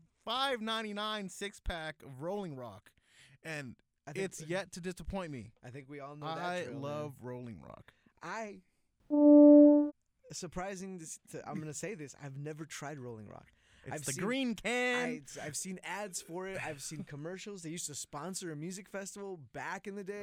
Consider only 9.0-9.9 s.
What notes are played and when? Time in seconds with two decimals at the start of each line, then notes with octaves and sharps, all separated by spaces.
9.13 D4